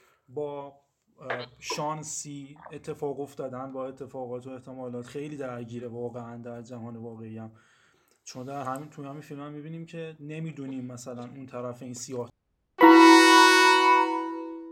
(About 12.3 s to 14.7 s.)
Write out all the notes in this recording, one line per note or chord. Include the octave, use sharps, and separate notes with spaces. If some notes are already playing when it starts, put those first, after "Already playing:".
E4 F#4 B4 A#5 B5